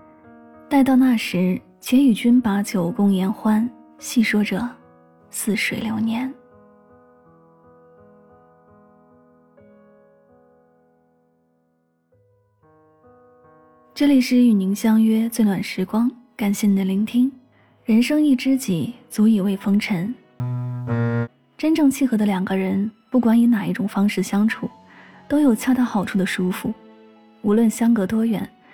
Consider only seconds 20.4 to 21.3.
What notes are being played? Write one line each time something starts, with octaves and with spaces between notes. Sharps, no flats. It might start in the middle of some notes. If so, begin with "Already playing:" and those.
Already playing: B2
A#2